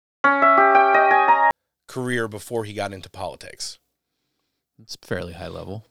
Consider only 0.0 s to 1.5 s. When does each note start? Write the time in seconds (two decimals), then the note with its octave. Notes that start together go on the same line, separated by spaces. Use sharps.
0.24 C#4
0.42 E5
0.57 G4
0.75 G5
0.94 D#5
1.11 G#5
1.28 A#5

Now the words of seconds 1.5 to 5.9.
career before he got into politics. It's fairly high level.